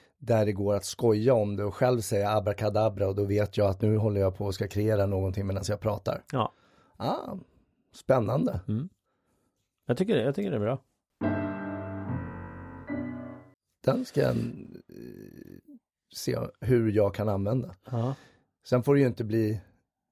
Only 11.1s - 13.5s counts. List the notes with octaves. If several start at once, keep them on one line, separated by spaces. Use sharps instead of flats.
G2 A#2 D3 D#4 C5 E5
F#1 F2
F#2 B2 D4 B6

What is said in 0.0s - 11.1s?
där det går att skoja om det och själv säga abrakadabra och då vet jag att nu håller jag på och ska kreera någonting medan jag pratar. Ja, Ah, spännande. jag tycker, det- jag tycker det är bra.